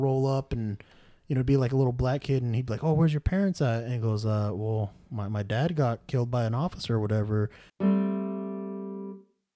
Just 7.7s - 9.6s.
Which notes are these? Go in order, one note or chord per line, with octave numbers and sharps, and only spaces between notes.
G3 A3 C4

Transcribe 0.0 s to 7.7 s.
roll up and you know it'd be like a little black kid and he'd be like oh where's your parents at? And he goes uh well my, my dad got killed by an officer or whatever